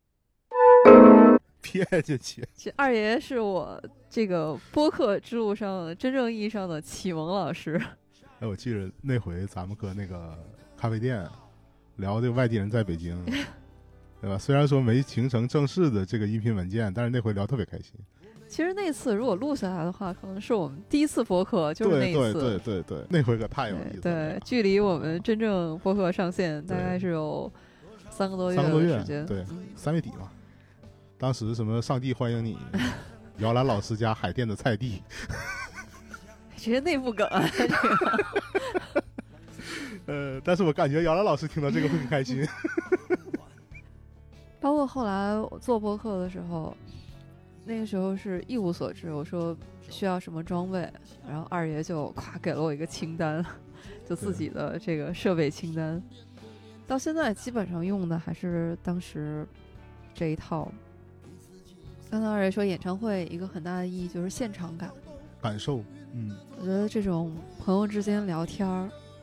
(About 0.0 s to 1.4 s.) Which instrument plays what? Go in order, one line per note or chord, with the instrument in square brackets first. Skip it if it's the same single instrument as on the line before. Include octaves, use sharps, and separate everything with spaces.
[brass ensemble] B4 A5
[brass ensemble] A3 [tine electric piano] B3 D#4 [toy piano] G#4 A#4 [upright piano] C5